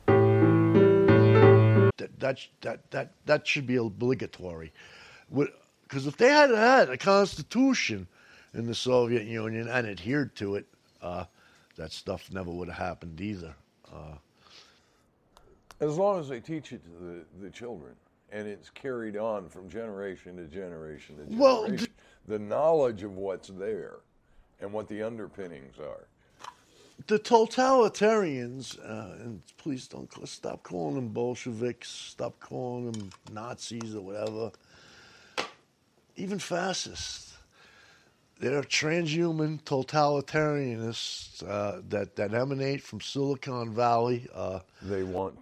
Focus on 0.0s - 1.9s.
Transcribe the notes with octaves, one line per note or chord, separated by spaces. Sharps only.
A2 G4
E3
G3
A2
A4
A2 G4
G3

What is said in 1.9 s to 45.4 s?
that that that that that should be obligatory. Because if they had had a Constitution in the Soviet Union and adhered to it, uh, that stuff never would have happened either. Uh, As long as they teach it to the, the children and it's carried on from generation to generation to generation. Well, th- the knowledge of what's there and what the underpinnings are. the totalitarians, uh, and please don't call, stop calling them Bolsheviks, stop calling them Nazis or whatever, even fascists. They're transhuman totalitarianists uh, that, that emanate from Silicon Valley. Uh, They want